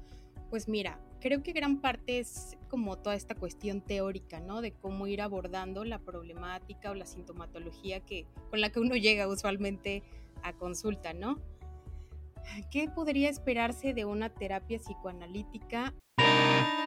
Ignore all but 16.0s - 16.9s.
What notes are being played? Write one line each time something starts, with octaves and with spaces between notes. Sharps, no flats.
C3 D4 D#4 A#4 B5 A#6 F7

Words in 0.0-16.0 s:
Pues mira, creo que gran parte es como toda esta cuestión teórica, ¿no? De cómo ir abordando la problemática o la sintomatología que, con la que uno llega usualmente a consulta, ¿no? ¿Qué podría esperarse de una terapia psicoanalítica?